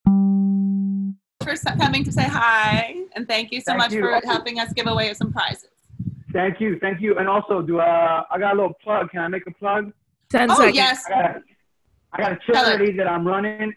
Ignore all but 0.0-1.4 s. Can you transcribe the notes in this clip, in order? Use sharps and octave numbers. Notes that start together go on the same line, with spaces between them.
G3